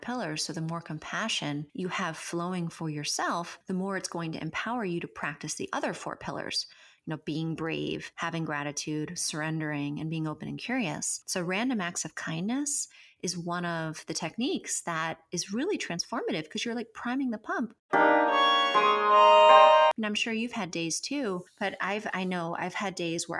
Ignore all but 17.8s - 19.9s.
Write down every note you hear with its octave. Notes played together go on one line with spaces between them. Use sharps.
A#3 D4 D#4 G4
C#5 C#6
G#3 C6 D#6
D#5 A#5
C5 D5 G5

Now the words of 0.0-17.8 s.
pillars. So the more compassion you have flowing for yourself, the more it's going to empower you to practice the other four pillars you know, being brave, having gratitude, surrendering, and being open and curious. So random acts of kindness is one of the techniques that is really transformative because you're like priming the pump.